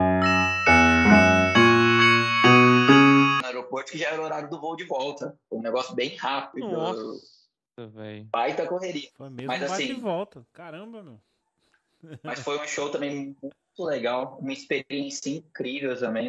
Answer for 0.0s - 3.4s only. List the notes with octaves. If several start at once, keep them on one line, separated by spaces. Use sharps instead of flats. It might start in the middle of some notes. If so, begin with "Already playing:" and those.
Already playing: F#2
E6 A#6 E7
E2 F#6 C#7 E7
G#2
F#2 F#6 C#7 E7
A#2 C#6 G#6 C#7 F#7
C#6 G#6 C#7 F#7
B2 D#6 G#6 D#7 F#7
C#3 D#6 G#6 D#7 F#7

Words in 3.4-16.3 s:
no aeroporto que já era o horário do voo de volta. Um negócio bem rápido. Nossa, velho. Baita correria. Foi mesmo mas, assim, de volta. Caramba, meu. mas foi um show também muito legal, uma experiência incrível também.